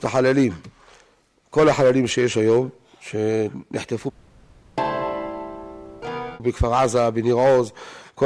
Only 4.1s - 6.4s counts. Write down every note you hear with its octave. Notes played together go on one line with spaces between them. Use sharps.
G3 A3 E4 C5 A5
E3 B3 A#4